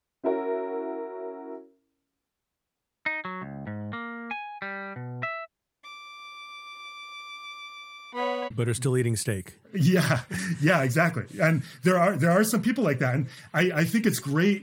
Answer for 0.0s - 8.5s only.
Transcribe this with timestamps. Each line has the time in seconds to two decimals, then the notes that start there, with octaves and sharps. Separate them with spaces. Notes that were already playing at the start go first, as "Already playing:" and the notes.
0.23 C#4 E4 F#4 A#4
3.06 D#4
3.25 F#3
3.42 C#2
3.67 G#2
3.93 A#3
4.31 G#5
4.62 G3
4.96 B2
5.23 E5
5.84 D6
8.15 B3 C#5 F#5 B5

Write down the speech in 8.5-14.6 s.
But are still eating steak. Yeah, yeah, exactly. And there are there are some people like that, and I, I think it's great.